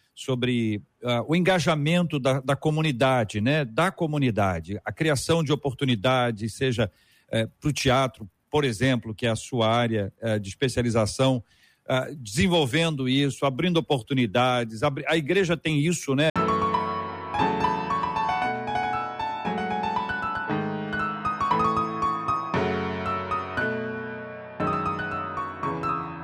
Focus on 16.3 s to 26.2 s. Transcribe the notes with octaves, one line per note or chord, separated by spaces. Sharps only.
F#2 E3 A3 E6
C#6
C#6
B5
G#5
E2 C#3 F#3 A3 A5
A5
B5
C#6
B5
A5
F#5
B2 A3 F#5
G#5
F#5
G#5
E6
A5
G#2 F#3 A3 G#5
F#5
G#5
A5
B5
F#6
E6
F#6
G#2 D#3 A3
F#6
E6
D#6
C#6
A2 E3 A3 B5
D#6
C#6
D#6
C#6
D#6
F#2 C#3 F#3 A3
E6
D#6
B2 A3 F#6
F#2 D#3 G#3 E6
D#6
E6
D#6
F#6
E6
C#6
E2 C#3 E3 C#6
E6
D#6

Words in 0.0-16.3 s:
sobre uh, o engajamento da, da, comunidade, né? Da comunidade, a criação de oportunidades, seja uh, para o teatro, por exemplo, que é a sua área uh, de especialização, uh, desenvolvendo isso, abrindo oportunidades. a igreja tem isso, né?